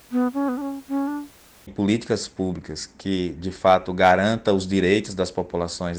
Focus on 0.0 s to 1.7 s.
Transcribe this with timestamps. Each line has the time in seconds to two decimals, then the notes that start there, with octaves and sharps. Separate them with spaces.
0.12 B3
0.34 C#4
0.48 B3
0.57 D4
0.61 C#4
0.88 C#4
1.08 D4